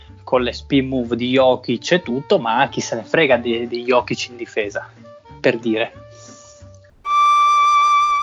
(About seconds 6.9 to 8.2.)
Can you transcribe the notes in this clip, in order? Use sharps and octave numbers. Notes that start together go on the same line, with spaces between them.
D6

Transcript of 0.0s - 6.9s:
con, le spin move di Jokic e tutto, ma chi se ne frega di, di Jokic in difesa, per dire.